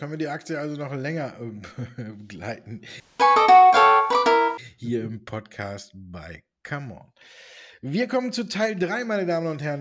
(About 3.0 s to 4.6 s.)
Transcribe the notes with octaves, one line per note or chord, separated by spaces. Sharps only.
B4 G#5 C#6
A4 D#5 D6
F#4
A4 C#5 F5 G5
B4 B5 D6
E4 A#4